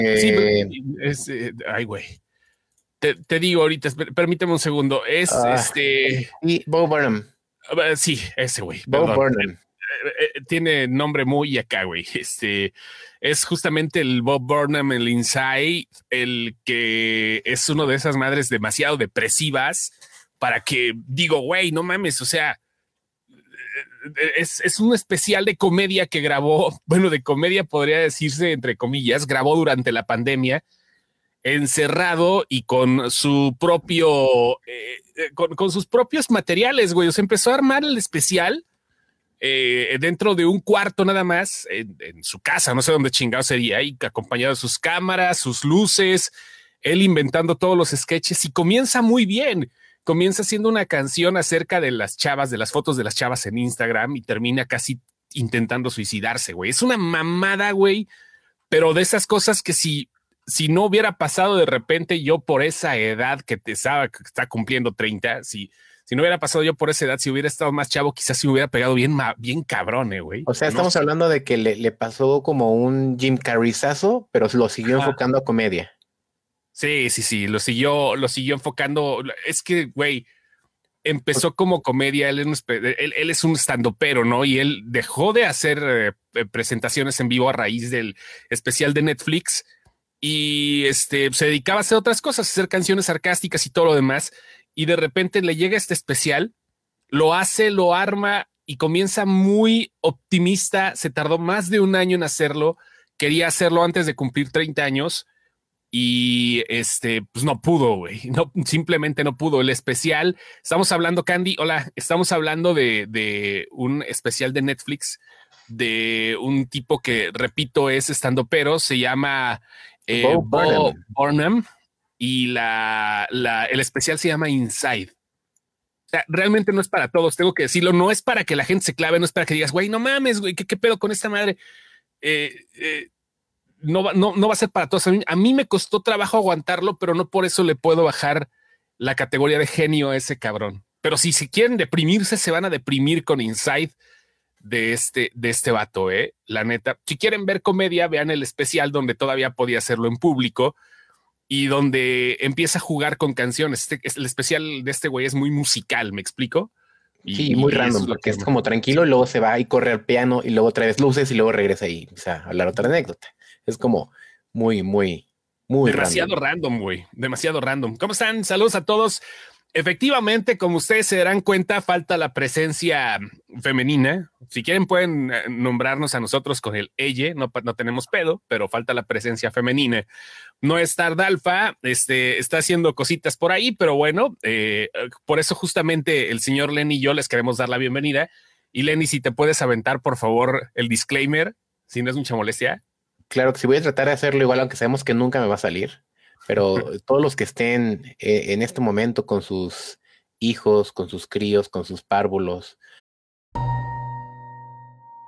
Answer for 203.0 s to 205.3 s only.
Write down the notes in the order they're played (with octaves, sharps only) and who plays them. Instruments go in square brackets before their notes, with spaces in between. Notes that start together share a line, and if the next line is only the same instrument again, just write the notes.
[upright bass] B2 [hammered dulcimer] A#5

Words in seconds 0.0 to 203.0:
sí, eh, eh, ay, güey. Te, te, digo ahorita, permíteme un segundo. Es ah, este. Y Bo Burnham. Sí, ese güey. Bo Burnham. Tiene nombre muy acá, güey. Este es justamente el Bob Burnham, el Inside, el que es uno de esas madres demasiado depresivas para que digo, güey, no mames, o sea, es, es, un especial de comedia que grabó, bueno, de comedia podría decirse entre comillas, grabó durante la pandemia, encerrado y con su propio, eh, con, con, sus propios materiales, güey. O sea, empezó a armar el especial eh, dentro de un cuarto nada más, en, su casa, no sé dónde chingado sería, y acompañado de sus cámaras, sus luces, él inventando todos los sketches y comienza muy bien. Comienza haciendo una canción acerca de las chavas, de las fotos de las chavas en Instagram y termina casi intentando suicidarse, güey. Es una mamada, güey, pero de esas cosas que si, si no hubiera pasado de repente yo por esa edad que te estaba, que está cumpliendo 30, si, si no hubiera pasado yo por esa edad, si hubiera estado más chavo, quizás se hubiera pegado bien, bien cabrón, eh, güey. O sea, estamos hablando de que le, pasó como un Jim Carreyzazo, pero lo siguió enfocando a comedia. Sí, sí, sí, lo siguió, lo siguió enfocando. Es que, güey, empezó como comedia, él, él, es un pero ¿no? Y él dejó de hacer eh, eh, presentaciones en vivo a raíz del especial de Netflix y este se dedicaba a hacer otras cosas, a hacer canciones sarcásticas y todo lo demás y de repente le llega este especial, lo hace, lo arma y comienza muy optimista. Se tardó más de un año en hacerlo. Quería hacerlo antes de cumplir 30 años y este, pues no pudo, güey. No, simplemente no pudo. El especial, estamos hablando, Candy. Hola, estamos hablando de, de un especial de Netflix de un tipo que, repito, es estando pero, se llama eh, Bo Burnham y la, el especial se llama Inside. O sea, realmente no es para todos, tengo que decirlo, no es para que la gente se clave, no es para que digas, güey, no mames, güey, ¿qué, pedo con esta madre? Eh, eh, no, no, no va a ser para todos. A mí, me costó trabajo aguantarlo, pero no por eso le puedo bajar la categoría de genio a ese cabrón. Pero si, si quieren deprimirse, se van a deprimir con Inside de este, de este vato, eh. La neta. Si quieren ver comedia, vean el especial donde todavía podía hacerlo en público y donde empieza a jugar con canciones. Este, el especial de este güey es muy musical, ¿me explico? Y, sí, muy random, porque es como tranquilo, y luego se va y corre al piano y luego trae luces y luego regresa y o sea, hablar otra anécdota. Es como muy, muy, muy Demasiado random, güey. Demasiado random. ¿Cómo están? Saludos a todos. Efectivamente, como ustedes se darán cuenta, falta la presencia femenina. Si quieren, pueden eh, nombrarnos a nosotros con el ella, no, tenemos pedo, pero falta la presencia femenina. No es Tardalfa, este, está haciendo cositas por ahí, pero bueno, eh, por eso justamente el señor Lenny y yo les queremos dar la bienvenida. Y Lenny, si te puedes aventar, por favor, el disclaimer, si no es mucha molestia. Claro que si voy a tratar de hacerlo igual, aunque sabemos que nunca me va a salir pero todos los que estén eh, en este momento con sus hijos, con sus críos, con sus párvulos,